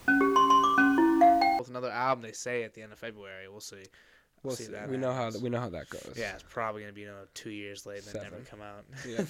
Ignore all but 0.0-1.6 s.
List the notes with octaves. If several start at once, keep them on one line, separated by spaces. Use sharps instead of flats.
C#4
G4
C6
C6
D6
C#4
E4
F5
G5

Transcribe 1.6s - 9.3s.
with another album they say at the end of february we'll see we'll see see. that We know how happens. we know how that goes. yeah it's probably gonna be you know two years later and never come out Yeah.